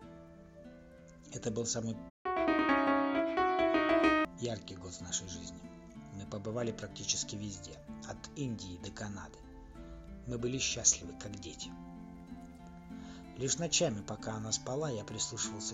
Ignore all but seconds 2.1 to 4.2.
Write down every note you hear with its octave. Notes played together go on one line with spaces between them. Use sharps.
F#4
E4
D#4
D#4
C#4
C#4
E4
F#4
E4
D#4
E4
D#4